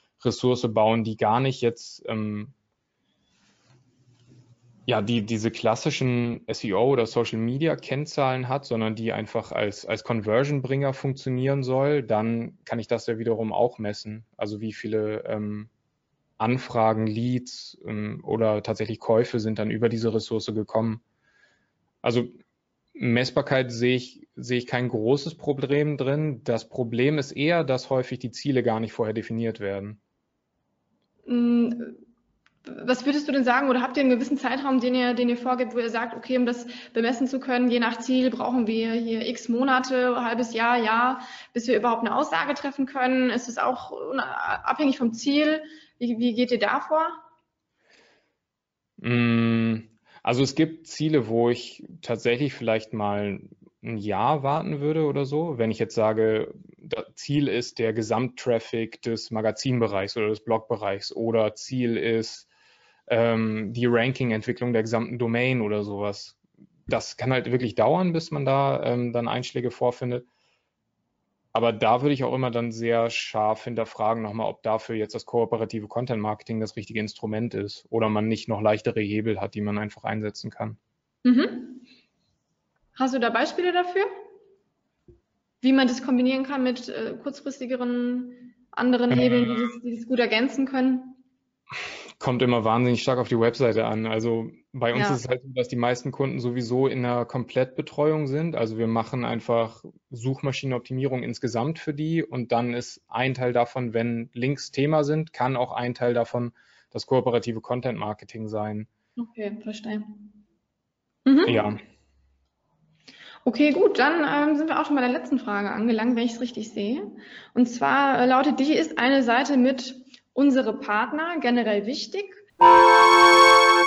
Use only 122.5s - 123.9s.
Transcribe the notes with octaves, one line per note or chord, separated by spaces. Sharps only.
F4 A4 C5 A#5 B5 C#6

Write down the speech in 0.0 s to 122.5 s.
Ressource bauen, die gar nicht jetzt ähm, ja, die diese klassischen SEO oder Social Media Kennzahlen hat, sondern die einfach als, als Conversion-Bringer funktionieren soll, dann kann ich das ja wiederum auch messen. Also wie viele ähm, Anfragen, Leads ähm, oder tatsächlich Käufe sind dann über diese Ressource gekommen. Also Messbarkeit sehe ich, sehe ich kein großes Problem drin. Das Problem ist eher, dass häufig die Ziele gar nicht vorher definiert werden. Mm, was würdest du denn sagen, oder habt ihr einen gewissen Zeitraum, den ihr, den ihr vorgibt, wo ihr sagt, okay, um das bemessen zu können, je nach Ziel brauchen wir hier x Monate, halbes Jahr, Jahr, bis wir überhaupt eine Aussage treffen können? Ist es auch abhängig vom Ziel? Wie, wie geht ihr da vor? Mm, also es gibt Ziele, wo ich tatsächlich vielleicht mal ein Jahr warten würde oder so. Wenn ich jetzt sage, Ziel ist der Gesamttraffic des Magazinbereichs oder des Blogbereichs oder Ziel ist ähm, die Ranking-Entwicklung der gesamten Domain oder sowas. Das kann halt wirklich dauern, bis man da ähm, dann Einschläge vorfindet. Aber da würde ich auch immer dann sehr scharf hinterfragen nochmal, ob dafür jetzt das kooperative Content Marketing das richtige Instrument ist oder man nicht noch leichtere Hebel hat, die man einfach einsetzen kann. Mhm. Hast du da Beispiele dafür? Wie man das kombinieren kann mit äh, kurzfristigeren anderen Hebeln, die das, die das gut ergänzen können? Kommt immer wahnsinnig stark auf die Webseite an. Also bei uns Ja. ist es halt so, dass die meisten Kunden sowieso in einer Komplettbetreuung sind. Also wir machen einfach Suchmaschinenoptimierung insgesamt für die und dann ist ein Teil davon, wenn Links Thema sind, kann auch ein Teil davon das kooperative Content Marketing sein. Okay, verstehe. Mhm. Ja. Okay, gut, dann ähm, sind wir auch schon bei der letzten Frage angelangt, wenn ich es richtig sehe. Und zwar äh, lautet die, ist eine Seite mit unsere Partner generell wichtig,